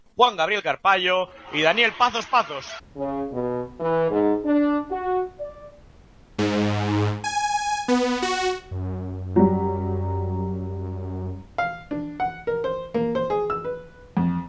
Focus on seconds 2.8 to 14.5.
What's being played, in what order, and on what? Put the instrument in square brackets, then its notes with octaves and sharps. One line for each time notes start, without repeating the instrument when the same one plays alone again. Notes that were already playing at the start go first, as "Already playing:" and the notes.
[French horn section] C#3
B2
E3
G#2
D4
F#4
D5
[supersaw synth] G#2
G#5
B3
F#4
[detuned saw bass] F#2
[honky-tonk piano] F#3 G3
[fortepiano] F5
D4
F#5
A#4
C5
A#3
C5
G#4
E6
B4
F2